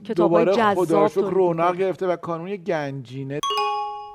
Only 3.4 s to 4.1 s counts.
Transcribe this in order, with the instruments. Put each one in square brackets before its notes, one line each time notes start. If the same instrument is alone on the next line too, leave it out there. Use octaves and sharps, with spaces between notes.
[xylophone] C#6
G#4
G#5